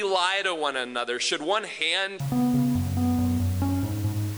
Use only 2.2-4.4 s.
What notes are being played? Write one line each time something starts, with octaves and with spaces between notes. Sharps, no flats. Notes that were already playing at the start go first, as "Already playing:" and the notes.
Already playing: C#3
B3
C#3
F#2
B3
F#2
F#2
C#4
G#2
G#2